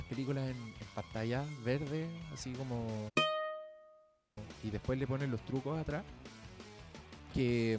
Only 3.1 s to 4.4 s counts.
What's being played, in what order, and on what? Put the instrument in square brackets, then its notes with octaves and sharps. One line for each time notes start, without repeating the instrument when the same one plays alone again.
[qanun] D#5